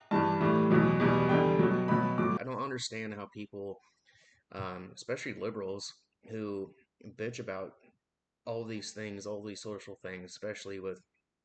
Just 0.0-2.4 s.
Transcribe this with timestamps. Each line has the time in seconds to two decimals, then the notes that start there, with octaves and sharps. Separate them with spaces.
0.11 G2 E3 G3 A5
0.40 A2 E3 G3
0.71 E2 B2 F#3
1.00 E2 B2 G3
1.29 E2 D3 G3 G5
1.59 B2 F#3
1.88 B2 F#3 B5
2.18 A2 F#3 D6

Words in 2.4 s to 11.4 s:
I don't understand how people, um, especially liberals, who bitch about all these things, all these social things, especially with